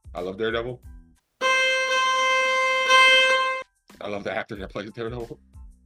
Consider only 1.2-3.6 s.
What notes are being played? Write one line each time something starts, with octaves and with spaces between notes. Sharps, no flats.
C5
C5
C5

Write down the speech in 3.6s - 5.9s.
I love the actor that plays Daredevil.